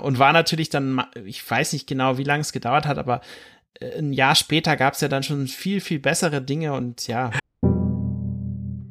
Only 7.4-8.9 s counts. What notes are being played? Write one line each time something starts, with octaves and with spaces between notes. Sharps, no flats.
F2 B2 G3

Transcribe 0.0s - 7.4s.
Und war natürlich dann, ich weiß nicht genau, wie lange es gedauert hat, aber äh, ein Jahr später gab es ja dann schon viel, viel bessere Dinge und ja.